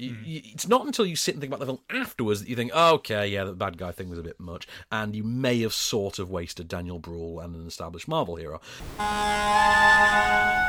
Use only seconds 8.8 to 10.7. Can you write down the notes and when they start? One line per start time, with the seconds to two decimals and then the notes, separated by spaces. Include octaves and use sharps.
8.99 G#3
9.54 A5
10.13 F#5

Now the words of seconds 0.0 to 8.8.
You, mm. you, it's not until you sit and think about the film afterwards that you think, oh, okay, yeah, the bad guy thing was a bit much, and you may have sort of wasted Daniel Bruhl and an established Marvel hero.